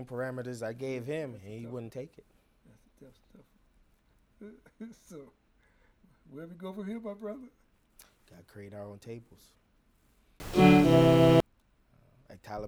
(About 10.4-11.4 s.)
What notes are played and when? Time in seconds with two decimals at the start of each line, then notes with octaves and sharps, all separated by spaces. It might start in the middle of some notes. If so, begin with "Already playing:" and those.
10.55 D3 F#3
10.89 C3 E3